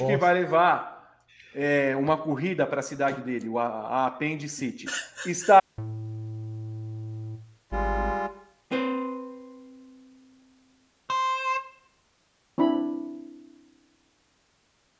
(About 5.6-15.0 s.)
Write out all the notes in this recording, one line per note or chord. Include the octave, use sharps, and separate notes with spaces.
A2
G#1 G3 G#3 F4
C4 B4 C5
C5
C4 D4 E4 B5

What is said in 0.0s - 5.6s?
ah, que vai levar é, uma corrida para a cidade dele, o a, a Appendicity. Está